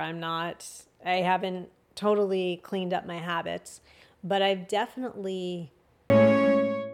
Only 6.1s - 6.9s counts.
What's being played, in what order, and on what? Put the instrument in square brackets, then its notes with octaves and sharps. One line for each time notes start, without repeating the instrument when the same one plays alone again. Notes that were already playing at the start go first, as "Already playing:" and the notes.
Already playing: [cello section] A2 G#3 C#4 C#5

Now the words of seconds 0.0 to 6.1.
I'm not, I haven't totally cleaned up my habits, but I've definitely